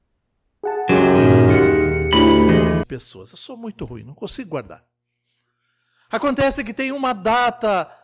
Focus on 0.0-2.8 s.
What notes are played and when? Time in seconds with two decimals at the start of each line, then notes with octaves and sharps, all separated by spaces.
0.64 G#4 F#5 A5
0.89 C#2 F#2 F#3 G#3 G4 C6
1.15 G2 A#2 D#3
1.47 D#2 G#3 F4 G4 F#5 C#7
2.13 D2 A2 D#3 D#4 B5
2.49 E3 G#3 D#5